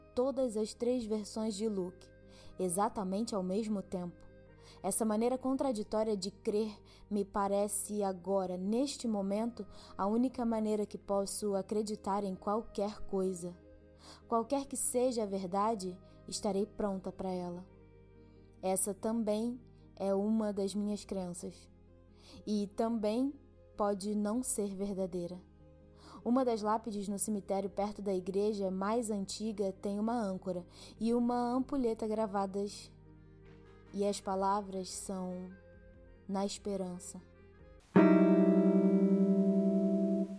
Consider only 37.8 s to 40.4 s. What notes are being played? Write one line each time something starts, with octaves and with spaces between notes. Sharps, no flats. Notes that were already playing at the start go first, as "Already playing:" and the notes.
F#3 G3 D#4 E4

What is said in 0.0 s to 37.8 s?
todas as três versões de Luke, exatamente ao mesmo tempo. Essa maneira contraditória de crer me parece agora, neste momento, a única maneira que posso acreditar em qualquer coisa. Qualquer que seja a verdade, estarei pronta para ela. Essa também é uma das minhas crenças. E também pode não ser verdadeira. Uma das lápides no cemitério perto da igreja mais antiga tem uma âncora e uma ampulheta gravadas. E as palavras são na esperança.